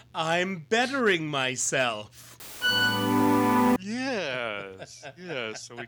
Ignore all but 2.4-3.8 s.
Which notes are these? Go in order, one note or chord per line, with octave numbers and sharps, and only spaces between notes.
A2 G3 B3 D4 F#6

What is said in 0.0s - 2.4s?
I'm bettering myself.